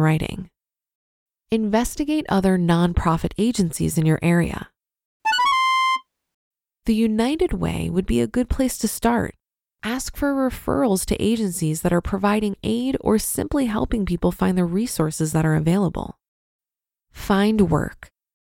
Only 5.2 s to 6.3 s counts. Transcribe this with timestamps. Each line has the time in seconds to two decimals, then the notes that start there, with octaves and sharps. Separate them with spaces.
5.26 A5
5.32 F#6
5.39 B5
5.45 C#6
5.52 C6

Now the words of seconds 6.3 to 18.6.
The United Way would be a good place to start. Ask for referrals to agencies that are providing aid or simply helping people find the resources that are available. Find work.